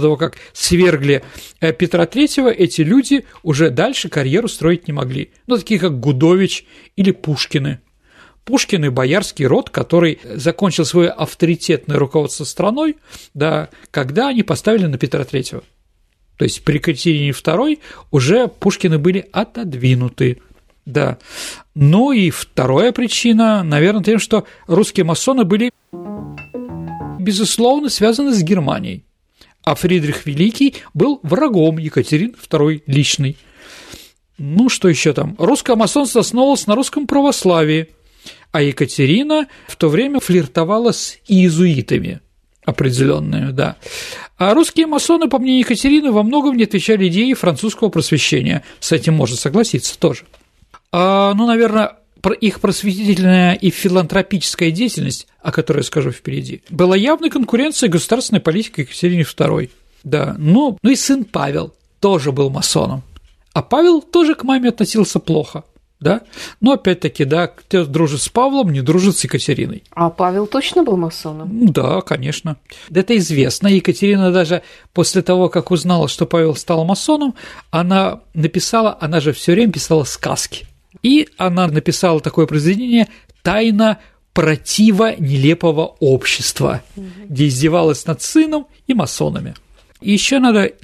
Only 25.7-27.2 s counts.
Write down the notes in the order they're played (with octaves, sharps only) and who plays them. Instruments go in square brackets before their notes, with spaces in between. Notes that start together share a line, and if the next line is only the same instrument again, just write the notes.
[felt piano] F3
G#3
D2
E7
B3
E2
G#5
D2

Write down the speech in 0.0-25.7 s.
того, как свергли э, Петра III, эти люди уже дальше карьеру строить не могли. Ну, такие как Гудович или Пушкины. Пушкин и боярский род, который закончил свое авторитетное руководство страной, да, когда они поставили на Петра Третьего. То есть при Екатерине II уже Пушкины были отодвинуты. Да. Ну и вторая причина, наверное, тем, что русские масоны были,